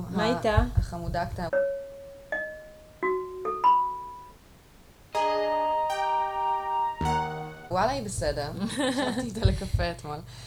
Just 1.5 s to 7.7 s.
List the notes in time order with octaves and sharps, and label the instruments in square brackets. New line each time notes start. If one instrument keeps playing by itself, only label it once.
[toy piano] C#5
D#5
F#4
A4
B5
[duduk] D4 [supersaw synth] G#4 [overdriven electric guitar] D#5 [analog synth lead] A#5
[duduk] G4 [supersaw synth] G5
[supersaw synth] D#2 F#5 [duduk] D#3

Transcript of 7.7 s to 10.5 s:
וואלה, היא בסדר. ישבתי איתה לקפה אתמול.